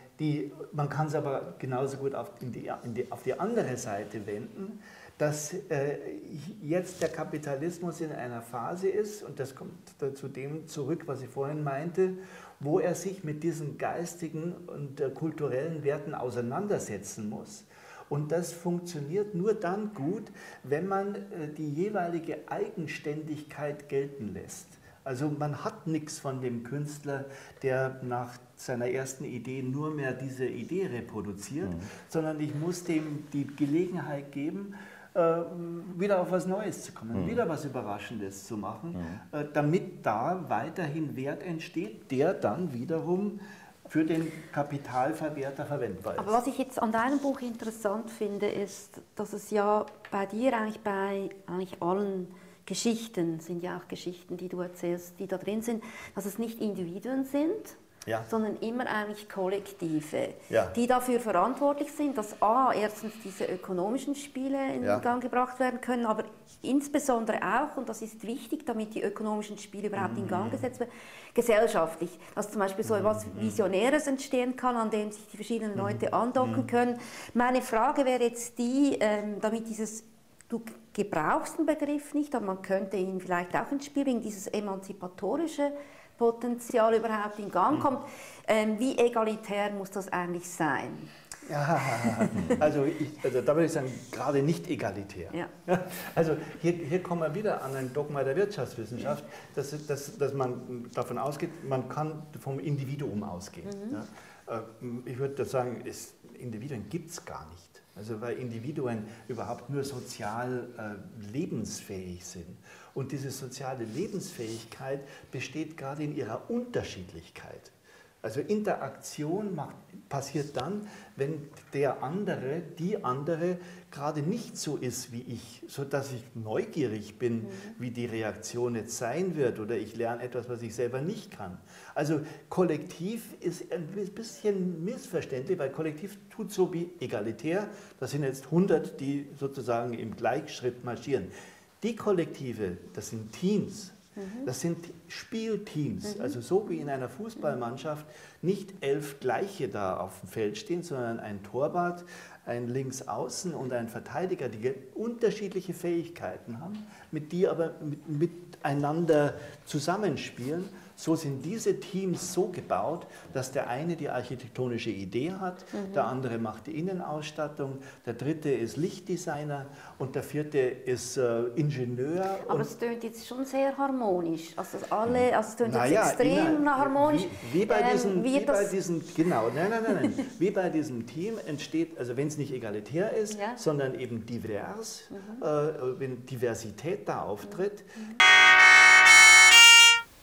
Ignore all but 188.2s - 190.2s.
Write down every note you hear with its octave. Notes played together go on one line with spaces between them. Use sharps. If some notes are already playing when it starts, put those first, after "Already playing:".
Already playing: A#3 D#4 F#4 G#4
A4
A4
A#4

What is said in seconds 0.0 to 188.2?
die, man kann es aber genauso gut auf die, die, auf die andere Seite wenden dass äh, jetzt der Kapitalismus in einer Phase ist, und das kommt zu dem zurück, was ich vorhin meinte, wo er sich mit diesen geistigen und äh, kulturellen Werten auseinandersetzen muss. Und das funktioniert nur dann gut, wenn man äh, die jeweilige Eigenständigkeit gelten lässt. Also man hat nichts von dem Künstler, der nach seiner ersten Idee nur mehr diese Idee reproduziert, mhm. sondern ich muss dem die Gelegenheit geben, wieder auf was Neues zu kommen, mhm. wieder was Überraschendes zu machen, mhm. Äh, damit da weiterhin Wert entsteht, der dann wiederum für den Kapitalverwerter verwendbar ist. Aber was ich jetzt an deinem Buch interessant finde, ist, dass es ja bei dir eigentlich bei eigentlich allen Geschichten, sind ja auch Geschichten, die du erzählst, die da drin sind, dass es nicht Individuen sind, ja. sondern immer eigentlich Kollektive, ja. die dafür verantwortlich sind, dass A, erstens diese ökonomischen Spiele in ja. Gang gebracht werden können, aber insbesondere auch, und das ist wichtig, damit die ökonomischen Spiele überhaupt mhm. in Gang gesetzt werden, gesellschaftlich, dass zum Beispiel so etwas mhm. Visionäres entstehen kann, an dem sich die verschiedenen mhm. Leute andocken mhm. können. Meine Frage wäre jetzt die, ähm, damit dieses Du gebrauchst den Begriff nicht, aber man könnte ihn vielleicht auch ins Spiel bringen, dieses emanzipatorische Potenzial überhaupt in Gang kommt. Ähm, wie egalitär muss das eigentlich sein? Ja, also, ich, also da würde ich sagen, gerade nicht egalitär. Ja. Also hier, hier kommen wir wieder an ein Dogma der Wirtschaftswissenschaft, dass, dass, dass man davon ausgeht, man kann vom Individuum ausgehen. Mhm. Ja. Äh, ich würde sagen, es, Individuen gibt es gar nicht. Also weil Individuen überhaupt nur sozial äh, lebensfähig sind. Und diese soziale Lebensfähigkeit besteht gerade in ihrer Unterschiedlichkeit. Also Interaktion macht, passiert dann, wenn der andere, die andere gerade nicht so ist wie ich, sodass ich neugierig bin, mhm. wie die Reaktion jetzt sein wird oder ich lerne etwas, was ich selber nicht kann. Also Kollektiv ist ein bisschen missverständlich, weil Kollektiv tut so wie egalitär. Das sind jetzt 100, die sozusagen im Gleichschritt marschieren. Die Kollektive, das sind Teams, Mhm. Das sind Spielteams, mhm. also so wie in einer Fußballmannschaft nicht elf Gleiche da auf dem Feld stehen, sondern ein Torwart, ein Linksaußen und ein Verteidiger, die unterschiedliche Fähigkeiten haben, mit die aber mit, miteinander zusammenspielen so sind diese Teams so gebaut, dass der eine die architektonische Idee hat, mhm. der andere macht die Innenausstattung, der dritte ist Lichtdesigner und der vierte ist äh, Ingenieur. Aber es tönt jetzt schon sehr harmonisch. Also alle, also es tönt naja, jetzt extrem inner, harmonisch. Wie, wie bei ähm, diesem, wie wie bei diesem, genau, nein, nein, nein, nein. wie bei diesem Team entsteht, also wenn es nicht egalitär ist, ja. sondern eben divers, mhm. äh, wenn Diversität da auftritt, mhm.